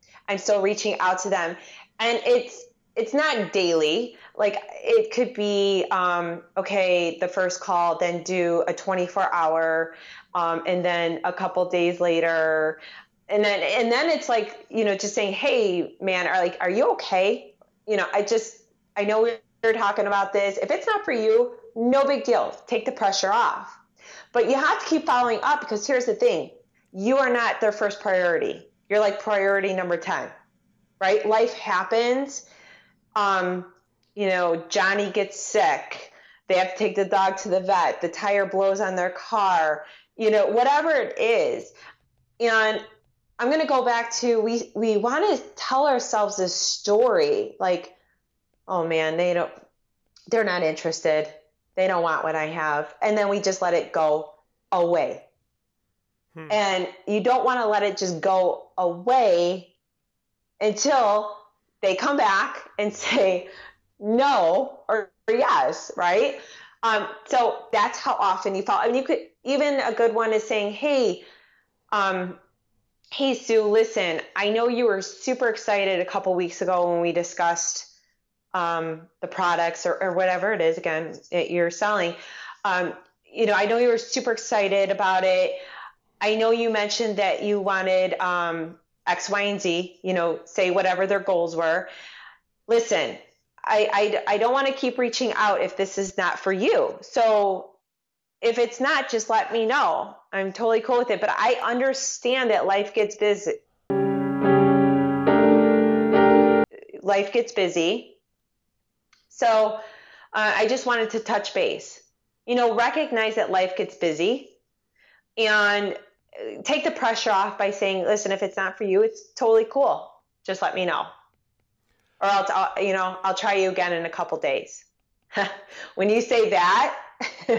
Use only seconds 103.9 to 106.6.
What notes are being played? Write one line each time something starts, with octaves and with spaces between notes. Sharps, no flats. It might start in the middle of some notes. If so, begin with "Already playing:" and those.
Already playing: C#3 G3 C#4 G4
C#3 G3 C#4 G4
A3 D4 G4 A#4
A3 D4 G4 A#4